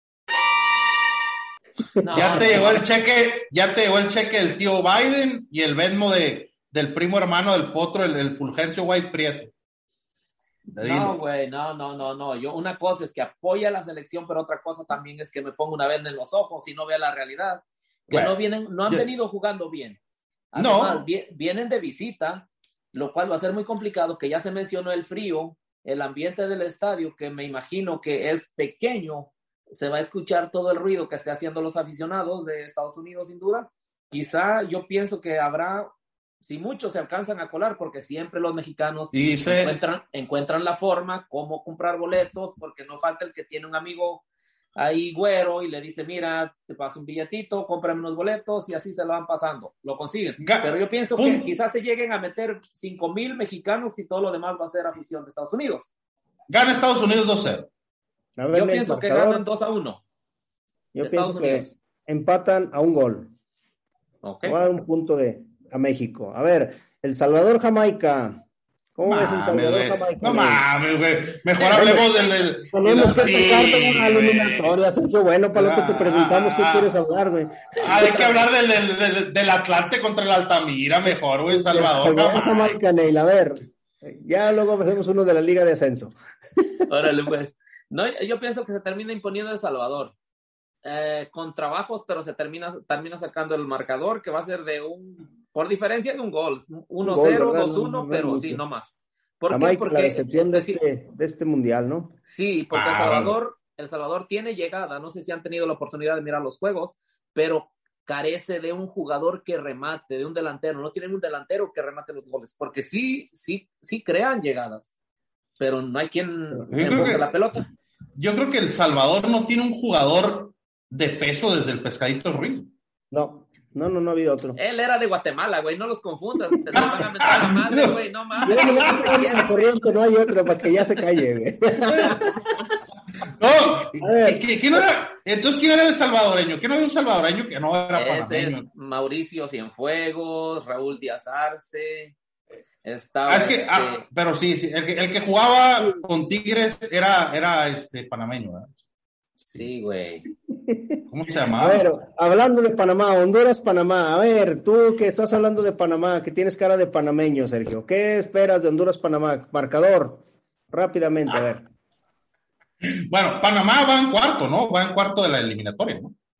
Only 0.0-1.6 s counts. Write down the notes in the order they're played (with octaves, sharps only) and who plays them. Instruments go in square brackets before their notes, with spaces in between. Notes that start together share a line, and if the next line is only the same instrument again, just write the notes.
[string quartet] A#5 B5 D6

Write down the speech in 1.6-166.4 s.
ya te llegó el cheque, ya te llegó el cheque del tío Biden y el Venmo de del primo hermano del potro, el, Fulgencio White Prieto. No, güey, no, no, no, no. Yo una cosa es que apoya la selección, pero otra cosa también es que me ponga una venda en los ojos y no vea la realidad. Que no vienen, no han venido jugando bien. Además, no. vienen de visita, lo cual va a ser muy complicado, que ya se mencionó el frío, el ambiente del estadio, que me imagino que es pequeño, se va a escuchar todo el ruido que esté haciendo los aficionados de Estados Unidos, sin duda. Quizá yo pienso que habrá si muchos se alcanzan a colar, porque siempre los mexicanos encuentran, encuentran la forma, cómo comprar boletos, porque no falta el que tiene un amigo ahí güero y le dice, mira, te paso un billetito, cómprame unos boletos y así se lo van pasando. Lo consiguen. Pero yo pienso que quizás se lleguen a meter 5 mil mexicanos y todo lo demás va a ser afición de Estados Unidos. Gana Estados Unidos 2-0. Yo pienso que ganan 2 a 1. Yo pienso que empatan a un gol. Okay. a dar un punto de a México. A ver, El Salvador, Jamaica. ¿Cómo ves El Salvador, Jamaica? No mames, güey. Mejor hablemos del. del Tenemos que sí, en una eliminatoria. Qué bueno, para lo que te preguntamos, ¿qué ah, quieres hablar, güey? Ah, hay que hablar del, del, del, Atlante contra el Altamira, mejor, güey, Salvador. Salvador Jamaica, Neil. A ver, ya luego hacemos uno de la Liga de Ascenso. Órale, pues. No, yo pienso que se termina imponiendo El Salvador. Eh, con trabajos, pero se termina, termina sacando el marcador, que va a ser de un, por diferencia de un gol, 1-0, 2-1, pero sí, no más. ¿Por qué? Porque la excepción de este, de este mundial, ¿no? Sí, porque El ah, Salvador, El Salvador tiene llegada, no sé si han tenido la oportunidad de mirar los juegos, pero carece de un jugador que remate, de un delantero, no tienen un delantero que remate los goles, porque sí, sí, sí crean llegadas, pero no hay quien empuje la pelota. Yo creo que El Salvador no tiene un jugador de peso desde el pescadito Ruiz. No, no, no, no ha habido otro. Él era de Guatemala, güey, no los confundas. Te van a meter la madre, güey, no mames. No hay otro para que ya se calle, güey. No, ¿quién era? Entonces, ¿quién era el salvadoreño? ¿Quién había un salvadoreño que no era Ese es Mauricio Cienfuegos, Raúl Díaz Arce. Estaba ah, es que, ah, este pero sí, sí el, que, el que jugaba con Tigres era, era este panameño, ¿verdad? Sí, güey. ¿Cómo se llama? A ver, hablando de Panamá, Honduras, Panamá. A ver, tú que estás hablando de Panamá, que tienes cara de panameño, Sergio. ¿Qué esperas de Honduras, Panamá? Marcador, rápidamente, a ver. Bueno, Panamá va en cuarto, ¿no? Va en cuarto de la eliminatoria, ¿no?